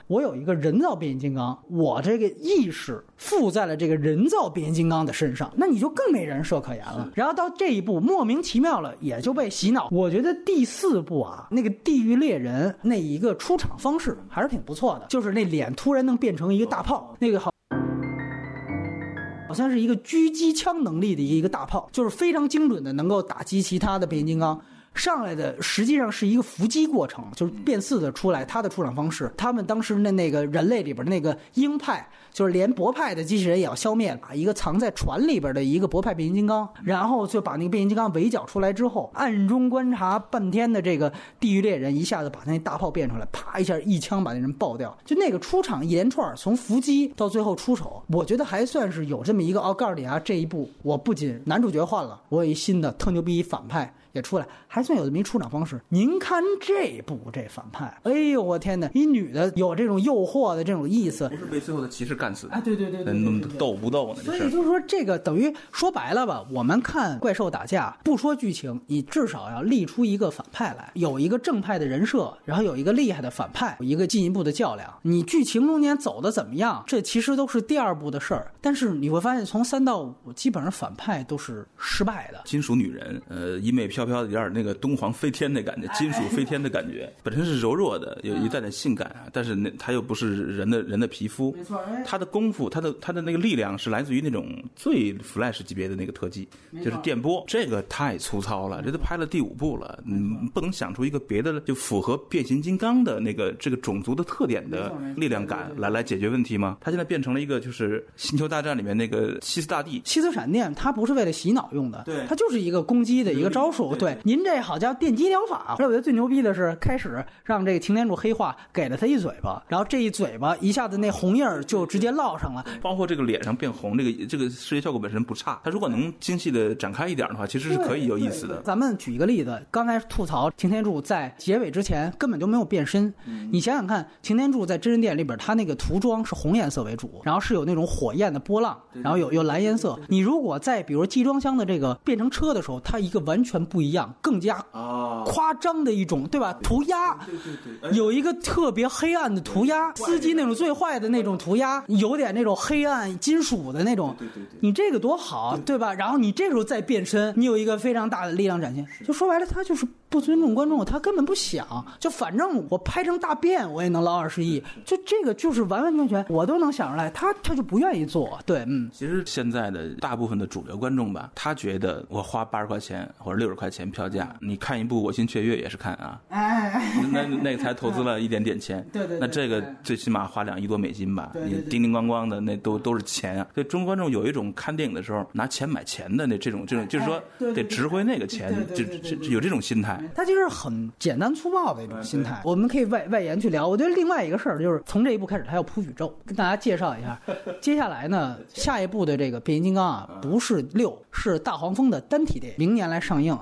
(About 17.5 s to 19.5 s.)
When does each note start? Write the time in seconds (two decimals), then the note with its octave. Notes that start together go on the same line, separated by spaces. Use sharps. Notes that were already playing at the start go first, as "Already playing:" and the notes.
17.71 D2 C3 E3 G6
18.03 C7
18.19 A#6
18.31 A#6
18.44 B6
18.56 B6
18.68 G1 G2 E3 C#7
18.84 C7
19.01 A#6
19.17 G#6